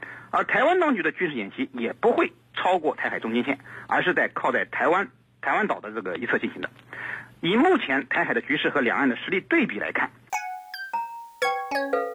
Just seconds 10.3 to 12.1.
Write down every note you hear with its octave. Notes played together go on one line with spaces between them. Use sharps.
F#5 G#5
G6
A#5
B4 G5 C#6 G#6 C#7
C#4 C#5
A4 B4 F5